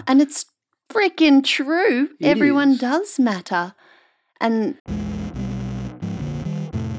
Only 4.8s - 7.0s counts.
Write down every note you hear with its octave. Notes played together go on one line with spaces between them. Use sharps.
A#1 E2 D3 G#3
B1 B2 G3
G#2 F3
F1 A#1 A#2 D3
D#3 G3
F2 A2 C3 A3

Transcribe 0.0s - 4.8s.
And it's freaking true. It Everyone is. does matter. And